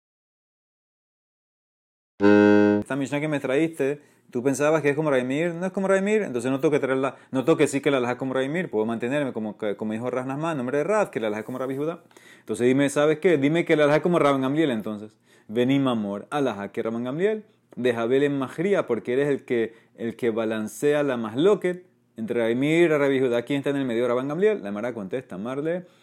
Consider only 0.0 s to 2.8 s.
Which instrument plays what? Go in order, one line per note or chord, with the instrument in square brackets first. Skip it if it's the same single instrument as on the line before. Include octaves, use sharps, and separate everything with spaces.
[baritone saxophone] G#2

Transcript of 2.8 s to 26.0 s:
Esta Mishnah que me traíste, tú pensabas que es como Raimir, no es como Raimir, entonces no tengo que traerla, no tengo que decir que la alhaja como Raimir, puedo mantenerme como, como dijo Rasnasman, nombre de Raz, que la alhaja como Rabbi Judá. Entonces dime, ¿sabes qué? Dime que la alhaja como Rabban Gamliel entonces. Vení, amor, alhaja que Rabban Gamliel, de Jabel en Majría, porque eres el que, el que balancea la masloquet entre Raimir y Rabbi Judá. ¿Quién está en el medio de Rabban Gamliel? La Mara contesta, Marle,